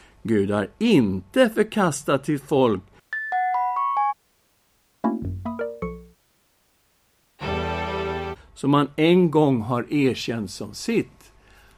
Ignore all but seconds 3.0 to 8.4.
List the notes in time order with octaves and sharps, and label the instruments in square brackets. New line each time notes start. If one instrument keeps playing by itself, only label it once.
[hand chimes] A6
F#5
B5
C#6
G#5
[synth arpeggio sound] A3 A#3 C#4 D4 E4 F#4
G#1 F#2
A#3 E5 B5 D#6
A#4 D5
B1 F3 A4 C#6 C#7
[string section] E2 G3 A4